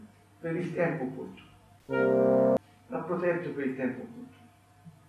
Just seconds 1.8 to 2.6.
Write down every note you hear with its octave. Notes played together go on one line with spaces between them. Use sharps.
C3 G3 A#3 A#4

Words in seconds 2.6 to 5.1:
L'ha protetto per il tempo opportuno.